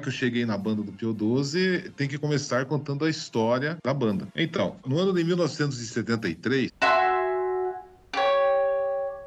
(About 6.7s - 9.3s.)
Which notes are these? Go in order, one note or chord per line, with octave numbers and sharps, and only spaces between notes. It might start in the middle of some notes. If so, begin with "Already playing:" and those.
F#4 E5 G#5 C6
G4 C#5